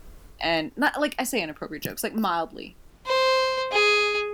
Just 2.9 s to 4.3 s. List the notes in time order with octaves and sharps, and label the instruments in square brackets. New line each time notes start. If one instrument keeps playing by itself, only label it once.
[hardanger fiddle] C5
G#4